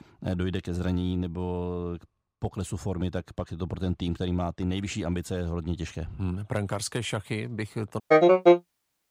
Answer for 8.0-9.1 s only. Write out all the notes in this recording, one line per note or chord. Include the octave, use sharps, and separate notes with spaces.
D#3
F3
F#3
F3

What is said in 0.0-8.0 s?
dojde ke zranění nebo k poklesu formy, tak pak je to pro ten tým, který má ty nejvyšší ambice, hodně těžké. Hmm, brankářské šachy bych to